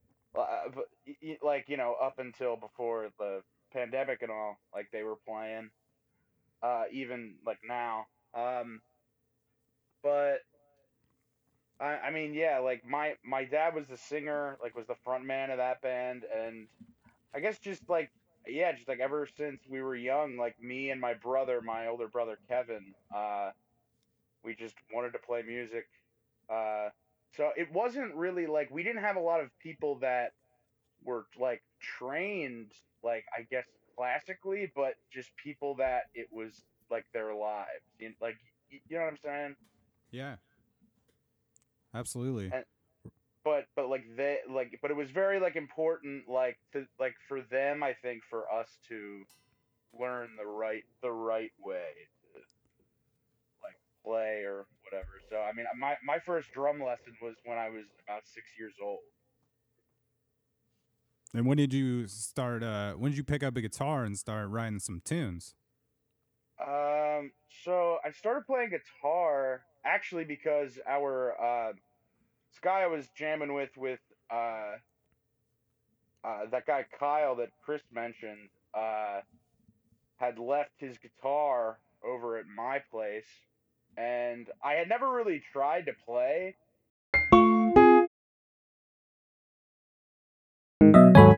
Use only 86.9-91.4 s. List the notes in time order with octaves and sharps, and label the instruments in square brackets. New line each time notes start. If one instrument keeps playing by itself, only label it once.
[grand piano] C7
[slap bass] A3 [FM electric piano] F4 [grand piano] C#6
[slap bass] C4 [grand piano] G#4
[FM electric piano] G#2 D#3
[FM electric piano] B2 D#5 E5 [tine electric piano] F#3
[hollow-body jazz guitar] D#2 G#2 F#3 [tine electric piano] A4 C#5 [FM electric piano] G#5 B5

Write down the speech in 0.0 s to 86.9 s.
uh, but like you know up until before the pandemic and all, like they were playing. Uh, even like now. Um. But I, I mean, yeah, like my my dad was the singer, like was the front man of that band, and I guess just like yeah, just like ever since we were young, like me and my brother, my older brother Kevin, uh, we just wanted to play music. Uh, so it wasn't really like we didn't have a lot of people that were like trained, like I guess classically, but just people that it was like their lives, you, like you know what I'm saying? yeah. Absolutely. And- but but like they like but it was very like important like to like for them i think for us to learn the right the right way to play or whatever. So I mean, my my first drum lesson was when I was about six years old. And when did you start? Uh, when did you pick up a guitar and start writing some tunes? Um, so I started playing guitar actually because our uh, this guy I was jamming with with uh, uh, that guy Kyle that Chris mentioned uh, had left his guitar over at my place, and I had never really tried to play.